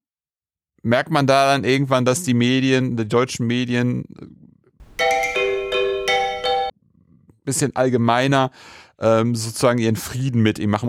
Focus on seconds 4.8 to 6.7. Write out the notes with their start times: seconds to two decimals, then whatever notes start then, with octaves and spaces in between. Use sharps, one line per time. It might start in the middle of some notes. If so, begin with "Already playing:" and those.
4.99 B4 E5 G5 B6 C#7
5.11 C7 D7
5.23 C7 D7
5.35 G4 B4 D#5
5.72 G4 B4 D#5
6.08 B4 D#5 G5 B6 C#7
6.44 B4 D#5 G5